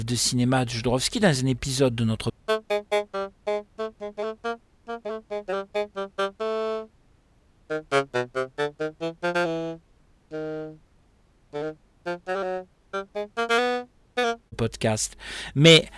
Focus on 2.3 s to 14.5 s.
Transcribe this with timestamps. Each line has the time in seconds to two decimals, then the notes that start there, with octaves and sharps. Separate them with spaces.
2.48 A3
2.70 G#3
2.92 G#3
3.14 G3
3.47 G#3
3.79 A3
4.01 G#3
4.18 G#3
4.23 A3
4.45 A#3
4.88 A#3
5.05 G#3
5.10 A3
5.31 G#3
5.48 F#3
5.53 G3
5.75 G#3
5.97 G3
6.19 G3
6.40 A3
7.70 D#3
7.92 C#3
8.14 B2
8.36 C3
8.58 D3
8.80 D#3
9.01 E3
9.23 F3
9.35 F3
9.45 E3
10.32 D#3
11.54 D3
11.62 D#3
12.06 F3
12.28 F#3
12.35 G3
12.43 F#3
12.93 G3
13.15 G#3
13.37 A#3
13.49 A#3
13.58 B3
14.17 B3
14.24 A#3